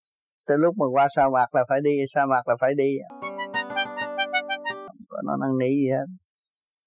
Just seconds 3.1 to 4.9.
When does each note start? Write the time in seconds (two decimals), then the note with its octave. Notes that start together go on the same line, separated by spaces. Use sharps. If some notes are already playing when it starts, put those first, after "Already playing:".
Already playing: B3 C#4
3.22 G3 C#6
3.38 B5
3.54 B3 A#5
3.70 D4
3.75 G5
3.85 D4
3.96 A#5
4.01 D4
4.17 G5
4.33 F#5
4.49 G5
4.65 A#5
4.70 G4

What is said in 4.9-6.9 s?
có nó năn nỉ gì hết.